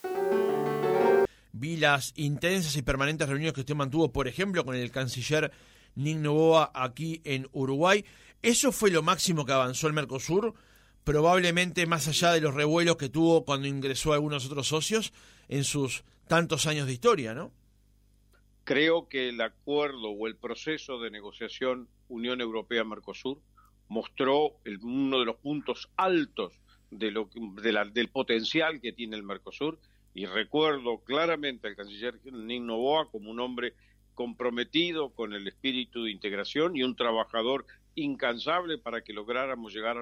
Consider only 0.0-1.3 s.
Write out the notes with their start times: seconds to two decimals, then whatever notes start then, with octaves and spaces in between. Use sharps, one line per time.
0.04 F#4
0.15 F#3 G4
0.32 A3
0.49 D3
0.66 A3
0.83 F#3 F#4 A4
0.94 G4 A#4
1.00 A#3 C5
1.05 G4 A#4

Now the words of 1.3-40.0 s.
vi las intensas y permanentes reuniones que usted mantuvo, por ejemplo, con el canciller Nick Novoa aquí en Uruguay. ¿Eso fue lo máximo que avanzó el Mercosur? Probablemente más allá de los revuelos que tuvo cuando ingresó a algunos otros socios en sus tantos años de historia, ¿no? Creo que el acuerdo o el proceso de negociación Unión Europea-Mercosur mostró uno de los puntos altos de lo, del potencial que tiene el Mercosur y recuerdo claramente al canciller Nick Novoa como un hombre comprometido con el espíritu de integración y un trabajador incansable para que lográramos llegar a